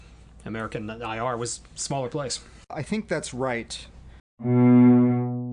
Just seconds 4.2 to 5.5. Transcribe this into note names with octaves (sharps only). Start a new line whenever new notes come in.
B2